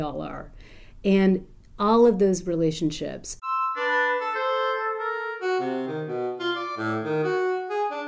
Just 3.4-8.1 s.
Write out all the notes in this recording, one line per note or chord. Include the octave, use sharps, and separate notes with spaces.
C6 E6
D4 B4
A4
A4 C5
A#4
F#4
C3
D#3
B2
F4
D5
A2
D#3
F#4
G#4
D4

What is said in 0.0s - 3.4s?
all are. And all of those relationships